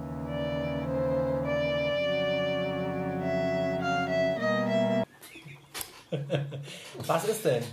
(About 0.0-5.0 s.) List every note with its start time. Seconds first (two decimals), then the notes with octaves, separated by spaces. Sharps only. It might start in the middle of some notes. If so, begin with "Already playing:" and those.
Already playing: D#2 C#3 E3
0.26 D5
0.86 C5
1.45 D5
2.02 F2 C#3 F#3
3.21 E5
3.80 F5
4.08 E5
4.38 B2 G3 A#3 D#5
4.68 E5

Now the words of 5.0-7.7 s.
Was ist denn?